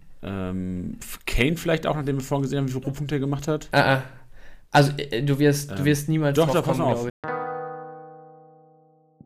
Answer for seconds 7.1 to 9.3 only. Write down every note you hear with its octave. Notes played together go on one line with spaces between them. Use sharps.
D#3 B3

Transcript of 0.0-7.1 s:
Ähm, Kane vielleicht auch, nachdem wir vorhin gesehen haben, wie viele Rohpunkte er gemacht hat. Äh, äh. Also äh, du wirst, du wirst niemals Doch, doch, pass mal auf.